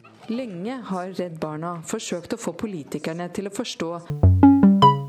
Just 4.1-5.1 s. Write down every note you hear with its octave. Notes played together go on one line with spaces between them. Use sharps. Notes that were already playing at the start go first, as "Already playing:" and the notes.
Already playing: D3
F#2
C#4
G3
C#3 B5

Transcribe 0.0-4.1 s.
Lenge har Redd Barna forsøkt å få politikerne til å forstå